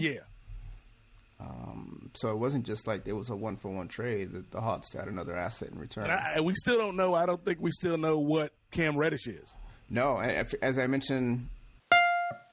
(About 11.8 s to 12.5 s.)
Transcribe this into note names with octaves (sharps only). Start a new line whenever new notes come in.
F5